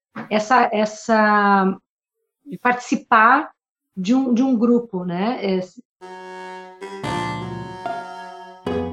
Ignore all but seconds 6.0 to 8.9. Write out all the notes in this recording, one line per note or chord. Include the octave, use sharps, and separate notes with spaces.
F#3
G3
C#2 A#2 F3 D4
F#3
F5
F2 B3 G#4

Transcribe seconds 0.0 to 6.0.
essa, essa, participar de um, de um grupo, né, é,